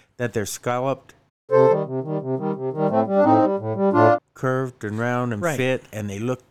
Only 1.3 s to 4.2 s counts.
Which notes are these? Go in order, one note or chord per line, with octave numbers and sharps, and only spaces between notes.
C3 A4 C5
D#3 G3
C3
D#3 G3
C3
D#3 G3
C3
D#3 G3
A2 A3 C4
G3
D4
A2 C4 D#4
G3
A2
G3
A2 D4 F4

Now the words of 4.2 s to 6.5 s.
curved, and round and Right. fit, and they look